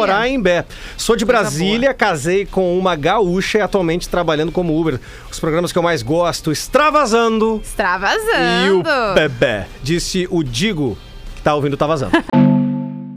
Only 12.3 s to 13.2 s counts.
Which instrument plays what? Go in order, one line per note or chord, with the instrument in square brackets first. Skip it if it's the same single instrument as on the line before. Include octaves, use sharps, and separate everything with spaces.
[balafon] D3 G3 B3 E4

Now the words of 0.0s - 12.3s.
morar em Imbé. Sou de Brasília, casei com uma gaúcha e atualmente trabalhando como Uber. Os programas que eu mais gosto, Extravasando e o Extravasando. Bebé. Disse o Digo, tá ouvindo Tá Vazando.